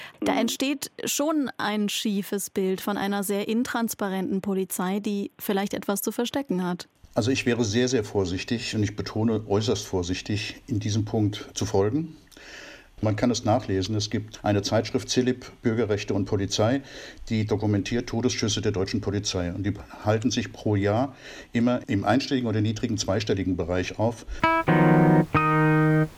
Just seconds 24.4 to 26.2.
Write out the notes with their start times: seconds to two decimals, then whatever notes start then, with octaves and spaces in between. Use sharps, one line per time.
24.44 E4
24.68 D#3 F3 F#3 B3 D#4
25.35 D#3 D#4 D#6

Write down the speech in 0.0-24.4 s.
Da entsteht schon ein schiefes Bild von einer sehr intransparenten Polizei, die vielleicht etwas zu verstecken hat. Also ich wäre sehr, sehr vorsichtig und ich betone äußerst vorsichtig, in diesem Punkt zu folgen. Man kann es nachlesen. Es gibt eine Zeitschrift Zillip Bürgerrechte und Polizei, die dokumentiert Todesschüsse der deutschen Polizei. Und die halten sich pro Jahr immer im einstelligen oder niedrigen zweistelligen Bereich auf.